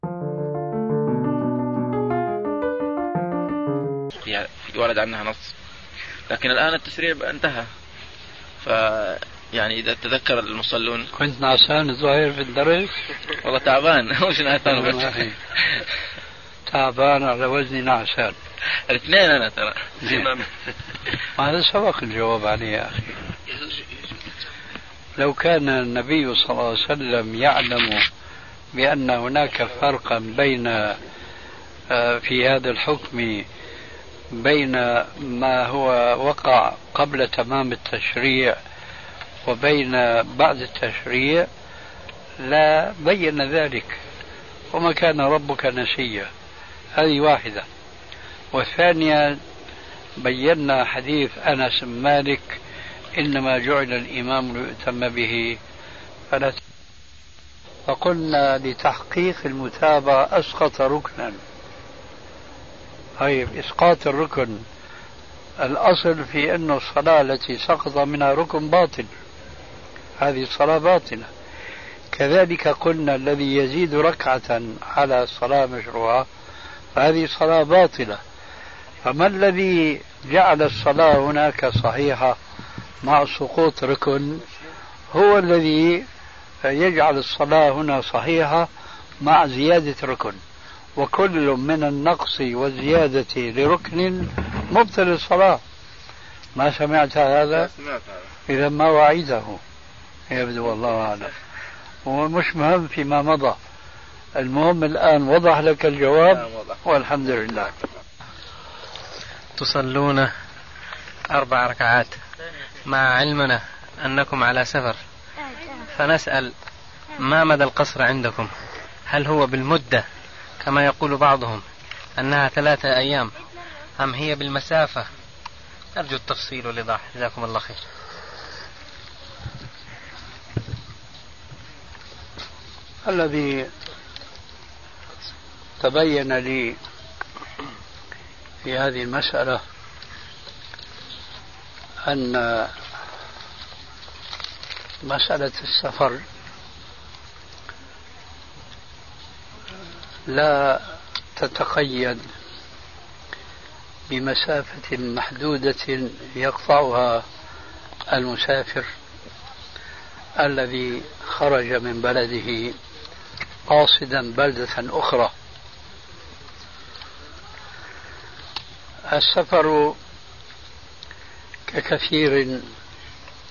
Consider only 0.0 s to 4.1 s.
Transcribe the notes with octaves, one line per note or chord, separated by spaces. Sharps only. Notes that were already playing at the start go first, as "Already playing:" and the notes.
F3
D3
D3
F4
A3
D3
B2
D4
B2
D4
B2
G#4
F4
G#3
D4
B4
D4
F4
F3
D4
D4
C#3
C#3